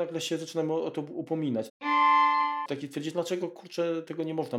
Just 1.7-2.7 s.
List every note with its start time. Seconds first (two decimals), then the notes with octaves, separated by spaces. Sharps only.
1.82 D4 C6